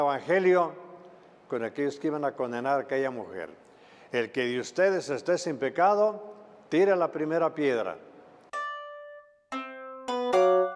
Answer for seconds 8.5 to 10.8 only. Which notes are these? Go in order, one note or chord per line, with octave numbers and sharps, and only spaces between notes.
D5
C4
B3 B4
F#3 F5 F#5 D6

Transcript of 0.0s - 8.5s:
evangelio con aquellos que iban a condenar a aquella mujer. El que de ustedes esté sin pecado, tire la primera piedra.